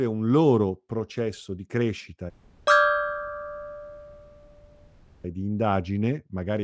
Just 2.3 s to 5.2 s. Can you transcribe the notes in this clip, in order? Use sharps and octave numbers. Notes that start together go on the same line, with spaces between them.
D5 D6 D#6 F6 G6 G#6